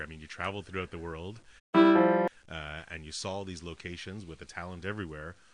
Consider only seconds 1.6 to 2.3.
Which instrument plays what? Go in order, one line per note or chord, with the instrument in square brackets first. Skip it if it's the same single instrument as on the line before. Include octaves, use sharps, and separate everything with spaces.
[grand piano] G3 [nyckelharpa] E4
[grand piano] F3